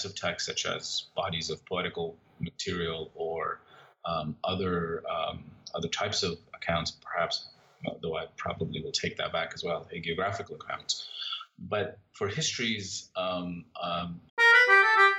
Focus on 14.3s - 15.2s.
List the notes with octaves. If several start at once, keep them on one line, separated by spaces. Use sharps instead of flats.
A#4
B4
G4
A4
G4